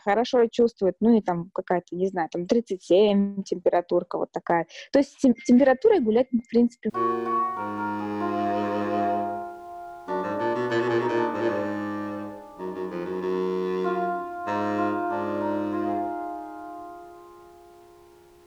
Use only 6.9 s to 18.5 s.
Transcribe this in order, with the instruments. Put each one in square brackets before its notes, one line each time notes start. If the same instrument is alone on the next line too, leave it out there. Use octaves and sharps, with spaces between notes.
[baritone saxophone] A#2 [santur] F#4
[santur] F#4
[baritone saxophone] G#2 [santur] A#4
[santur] A#4
G#4
F4
F4
[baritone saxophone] F#2 [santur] D4
[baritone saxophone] G#2
[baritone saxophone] A#2 [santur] D4
[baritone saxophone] B2
[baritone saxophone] A#2 [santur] B4
[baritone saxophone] B2
[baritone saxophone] A#2 [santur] G#4
[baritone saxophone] B2 [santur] D#4
[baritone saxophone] A#2
[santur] D4
[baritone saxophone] G#2
A#2
G#2
[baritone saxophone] F#2 [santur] D#4
[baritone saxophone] F#2
F2
F#2
F#2
[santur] F4
[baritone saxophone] G#2 [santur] D#4
[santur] F4
[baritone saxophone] G#2 [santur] D4
[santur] D#4
F4
G#4